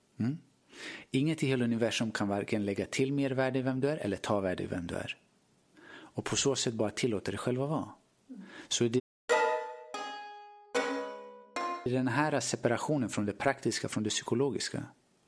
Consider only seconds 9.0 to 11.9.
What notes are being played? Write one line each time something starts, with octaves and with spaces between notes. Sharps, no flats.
A#4 B4 D#5 A5
G#4
G#3 C#4 B4
F4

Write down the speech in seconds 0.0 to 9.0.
Mm? Inget i hela universum kan varken lägga till mer värde i vem du är eller ta värde i vem du är. Och på så sätt bara tillåta dig själv att vara. Så det